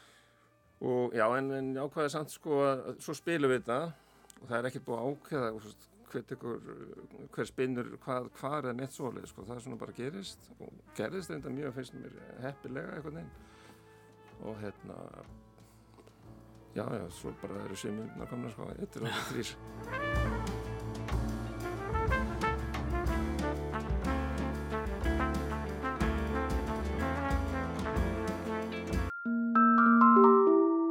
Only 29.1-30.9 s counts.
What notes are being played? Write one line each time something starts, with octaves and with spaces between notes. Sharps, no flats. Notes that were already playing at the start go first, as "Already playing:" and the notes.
Already playing: F6
A#3
A#3 E6 G6
D6 F6
A#3
C6 E6
G4
A#5 D6
E4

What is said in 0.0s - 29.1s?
Og já en, en ákvæðið samt sko að svo spilum við þetta. Og það er ekkert búið ákveða hver, ykkur, hver spinnur hvað, hvað er neitt svolítið sko. Það er svona bara gerist og gerist þetta mjög finnst mér heppilega eitthvað neinn og hérna já já svo bara eru sjömyndina komna sko. Þetta er okkur þrýr